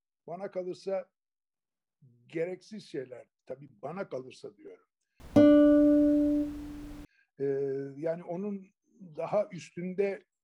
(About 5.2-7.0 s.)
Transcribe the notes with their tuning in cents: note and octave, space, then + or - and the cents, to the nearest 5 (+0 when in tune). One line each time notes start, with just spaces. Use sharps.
D4 +5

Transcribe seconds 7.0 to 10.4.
E, yani onun daha üstünde